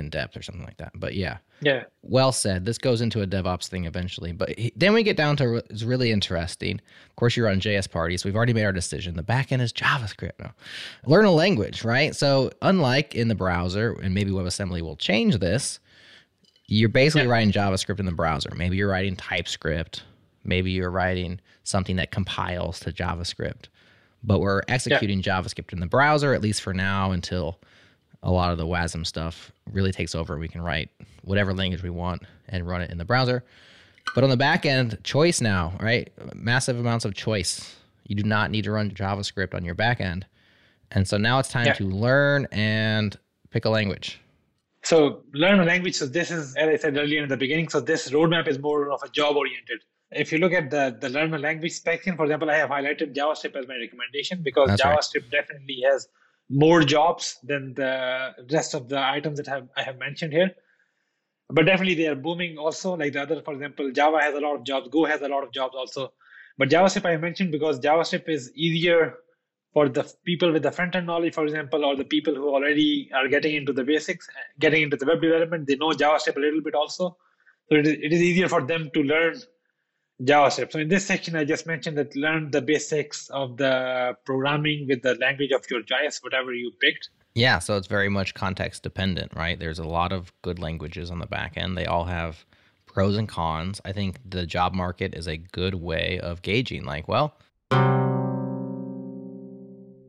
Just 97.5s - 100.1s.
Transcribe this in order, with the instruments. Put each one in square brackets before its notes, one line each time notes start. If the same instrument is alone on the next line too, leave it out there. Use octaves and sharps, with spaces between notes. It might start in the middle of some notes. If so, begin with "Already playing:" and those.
[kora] C3 F#3 G3